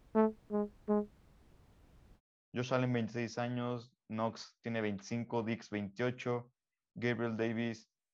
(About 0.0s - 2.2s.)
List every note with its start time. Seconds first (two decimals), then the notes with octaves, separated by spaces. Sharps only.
0.15 A3
0.51 G#3
0.88 G#3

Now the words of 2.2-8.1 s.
Josh Allen 26 años, Knox tiene 25, Dix 28, Gabriel Davis